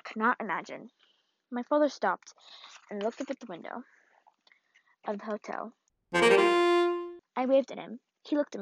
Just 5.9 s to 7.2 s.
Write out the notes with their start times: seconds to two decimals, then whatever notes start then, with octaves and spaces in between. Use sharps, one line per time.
6.14 F3
6.22 A#3
6.30 G3
6.38 F4